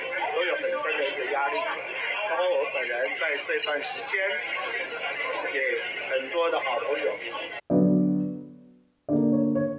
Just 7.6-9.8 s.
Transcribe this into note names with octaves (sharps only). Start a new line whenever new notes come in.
D3 F#3 B3 D5
D3 A#3 D5
C#5
C#5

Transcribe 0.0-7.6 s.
都有很深的一个压力。包括我本人在这段时间，给很多的好朋友，据